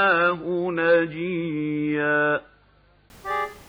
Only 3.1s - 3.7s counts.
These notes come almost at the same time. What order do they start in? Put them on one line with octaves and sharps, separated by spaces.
G4 D5 G#4